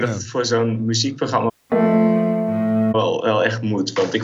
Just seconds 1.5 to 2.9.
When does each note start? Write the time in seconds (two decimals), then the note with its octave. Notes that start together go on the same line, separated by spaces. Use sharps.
1.72 F3 A3
2.47 A2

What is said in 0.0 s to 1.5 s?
dat het voor zo'n muziekprogramma